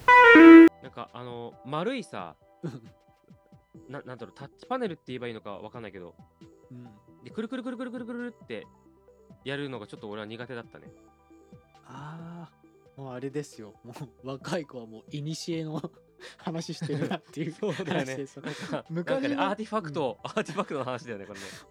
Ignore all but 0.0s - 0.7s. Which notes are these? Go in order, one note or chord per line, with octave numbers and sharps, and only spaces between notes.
B4
A#4
D#4
E4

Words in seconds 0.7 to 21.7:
なんかあの丸いさうん。ななんだろうタッチパネルって言えばいいのかわかんないけどうん。でくるくるくるくるくるくるってやるのがちょっと俺は苦手だったね。ああもうあれですよ。もう若い子はもう古の話してるなっていう そうだよね。昔のなんかねアーティファクト、 artifact の話だよねこれね。